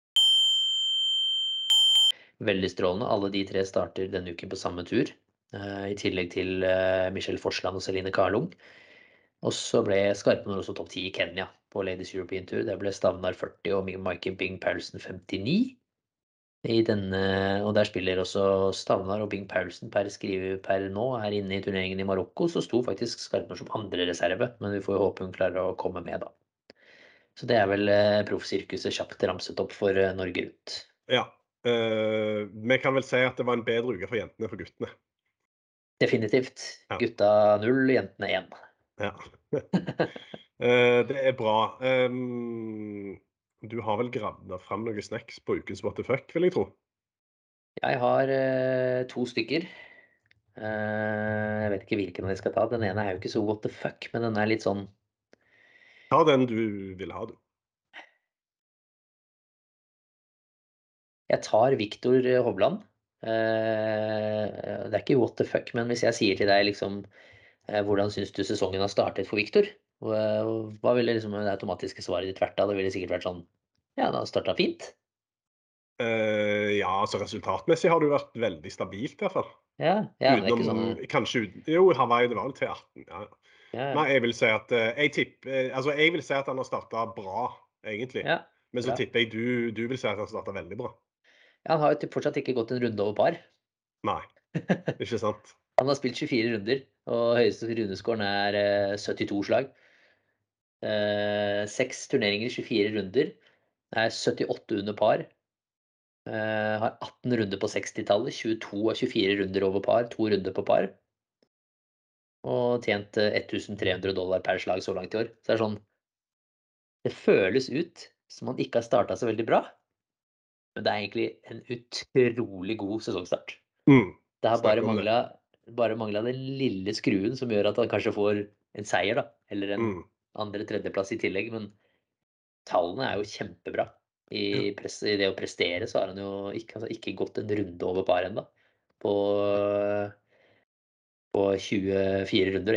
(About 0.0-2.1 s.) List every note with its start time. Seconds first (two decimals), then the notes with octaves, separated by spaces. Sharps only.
0.16 G7
1.70 G7
1.95 G7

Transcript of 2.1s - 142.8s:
Veldig strålende. Alle de tre starter denne uken på samme tur. Eh, I tillegg til eh, Michelle Forsland og Celine Karlung. Og så ble Skarpen også topp ti i Kenya på Ladies European Tour. Der ble Stavnar 40 og Maiken Bing Paulsen 59. Denne, og der spiller også Stavnar og Bing Paulsen per, skrive, per nå Her inne i turneringen i Marokko. Så sto faktisk Skarpner som andre reserve, men vi får jo håpe hun klarer å komme med, da. Så det er vel eh, proffsirkuset kjapt ramset opp for Norge Rundt. Ja, Uh, vi kan vel si at det var en bedre uke for jentene enn for guttene. Definitivt. Ja. Gutta null, jentene én. Ja. uh, det er bra. Um, du har vel gravd fram noen snacks på ukens what the fuck, vil jeg tro? Jeg har uh, to stykker. jeg vet ikke hvilken jeg skal ta. Den ene er jo ikke så what the fuck, men den er litt sånn Ta den du vil ha, du. Jeg tar Viktor Hovland. Eh, det er ikke what the fuck, men hvis jeg sier til deg liksom eh, hvordan syns du sesongen har startet for Viktor? Hva ville liksom det automatiske svaret ditt vært da? Det ville sikkert vært sånn Ja, det har starta fint. Uh, ja, altså resultatmessig har det jo vært veldig stabilt, i hvert fall. Ja, ja Utenom, det er ikke sånn... Kanskje uten Jo, Hawaii, det var vel til 18. Ja. Ja, Nei, jeg vil si at jeg tipper Altså, jeg vil si at han har starta bra, egentlig. Men så tipper jeg du, du vil si at han har starta veldig bra. Ja, han har jo fortsatt ikke gått en runde over par. Nei, ikke sant. han har spilt 24 runder, og høyeste rundescoren er 72 eh, slag. Eh, seks turneringer, 24 runder. Det er 78 under par. Uh, har 18 runder på 60-tallet. 22 av 24 runder over par. To runder på par. Og tjent 1300 dollar per slag så langt i år. Så det er sånn Det føles ut som han ikke har starta så veldig bra. Men det er egentlig en utrolig god sesongstart. Mm. Det har bare mangla bare mangla den lille skruen som gjør at han kanskje får en seier, da. Eller en Mm. Andre-tredjeplass i tillegg. Men tallene er jo kjempebra. I, press, I det å prestere så har han jo ikke, altså, ikke gått en runde over par ennå. På, på 24 runder.